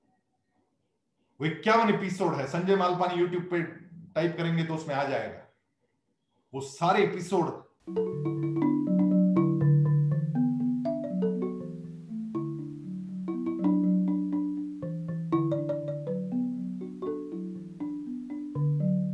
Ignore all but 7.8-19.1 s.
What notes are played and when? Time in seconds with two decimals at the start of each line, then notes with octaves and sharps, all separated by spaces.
7.87 F#3 E4
7.96 A4
8.07 F#4
8.12 D3
8.25 E4
8.37 D3
8.43 E4
8.56 E4
8.62 B3 D4
8.87 F#3
8.99 D4
9.11 F#3
9.36 D3 E4
9.61 D3
9.86 D3
10.12 E3
10.35 B3
10.60 B3
10.85 D4 E5
11.04 D5
11.10 F#3
11.22 A4
11.35 B3
11.42 F#4
11.61 E3
11.85 E3
12.09 A3
12.35 D3 E4
12.59 D4
12.84 F#3
13.09 F#3
13.28 E4
13.34 B3
13.46 E4
13.59 F#3
13.64 D4
13.83 F#3
14.08 D4
14.33 D4
14.57 D4
14.83 E3
15.08 E3
15.32 D3 E4
15.52 D5
15.58 D4
15.69 D5
15.82 D3
15.88 D5
16.07 F#3 B4
16.32 B3
16.57 F#3
16.81 D4 F#4
17.02 F#4
17.06 D4 A4
17.32 F#3 E4
17.55 E3
17.80 D4
18.06 B3
18.30 D4
18.55 D3
18.80 F#3